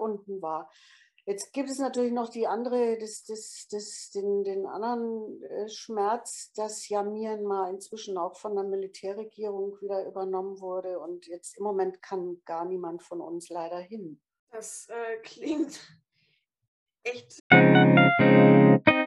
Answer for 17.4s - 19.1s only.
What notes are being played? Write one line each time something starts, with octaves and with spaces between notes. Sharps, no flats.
C#3 F3 G#3 C4 D#4 F#5
F#5
F5
C#3 F3 G#3 C4 D#4
C4 D#4 D#5